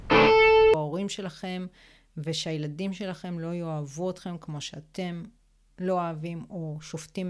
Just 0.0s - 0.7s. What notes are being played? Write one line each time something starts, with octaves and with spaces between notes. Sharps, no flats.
C3 E3 A3 D4 A4